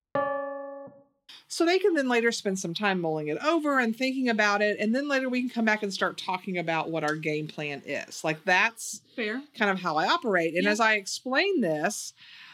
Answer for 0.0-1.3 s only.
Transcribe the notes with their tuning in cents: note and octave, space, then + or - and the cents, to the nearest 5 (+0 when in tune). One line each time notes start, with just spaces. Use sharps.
C#4 +0 D5 -25